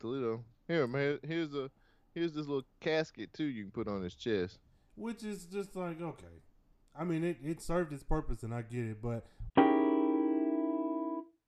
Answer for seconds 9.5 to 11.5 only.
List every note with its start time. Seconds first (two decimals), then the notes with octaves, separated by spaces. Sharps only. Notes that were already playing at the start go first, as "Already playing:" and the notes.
9.57 C#4 D#4 E4 G4 G#4 A#4